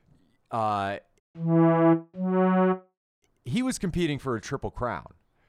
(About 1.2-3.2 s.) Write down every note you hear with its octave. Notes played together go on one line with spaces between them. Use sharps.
E3
F#3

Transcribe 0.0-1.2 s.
Uh,